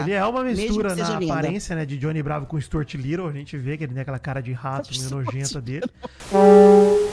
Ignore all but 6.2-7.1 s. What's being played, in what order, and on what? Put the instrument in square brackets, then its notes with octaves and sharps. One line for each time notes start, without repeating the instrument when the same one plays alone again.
[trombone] G3 [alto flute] G#4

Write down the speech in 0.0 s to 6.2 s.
ele é uma mistura na linda. aparência, né, de Johnny Bravo com Stuart Little. A gente vê que ele tem aquela cara de rato meio nojenta dele.